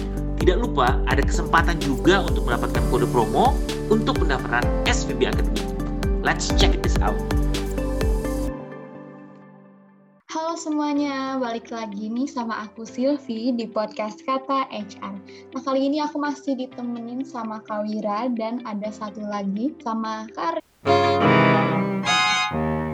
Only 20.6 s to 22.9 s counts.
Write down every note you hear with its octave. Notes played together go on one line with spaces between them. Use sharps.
G2 C#3 F4
C3 D#3 E3 G#3
G3
F#5 G#5 C6 D#6 F6
D#2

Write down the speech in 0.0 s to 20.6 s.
Tidak lupa ada kesempatan juga untuk mendapatkan kode promo untuk pendaftaran SVB Academy. Let's check this out. Halo semuanya, balik lagi nih sama aku Silvi di podcast Kata HR. Nah kali ini aku masih ditemenin sama Kak Wira dan ada satu lagi sama Kak